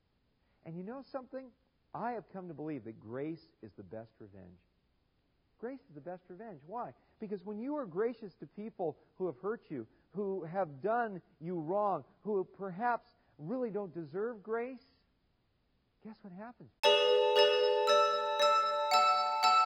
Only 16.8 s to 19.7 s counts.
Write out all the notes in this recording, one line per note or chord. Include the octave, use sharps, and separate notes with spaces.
G#4 B4 D5 A5
G#4 B4 D5 A5
D5 A5 E6
D5 A5 E6
F#5 A5 E6
F#5 A5 E6